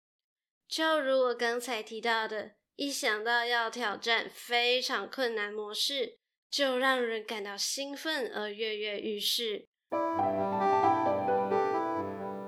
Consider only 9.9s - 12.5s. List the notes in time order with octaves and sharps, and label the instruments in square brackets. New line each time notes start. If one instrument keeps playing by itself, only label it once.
[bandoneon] E4 [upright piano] D5
[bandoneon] G2 [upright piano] G5
[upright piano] E5
[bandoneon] G3
[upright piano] A5
[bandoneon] G4
[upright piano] A5
[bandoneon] E4 [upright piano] G5
[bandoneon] G2 [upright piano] D5
[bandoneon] G3 [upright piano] B4
[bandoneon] G4 [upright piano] A4
[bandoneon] E4
G2
G3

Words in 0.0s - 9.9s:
就如我刚才提到的，一想到要挑战非常困难模式，就让人感到兴奋而跃跃欲试，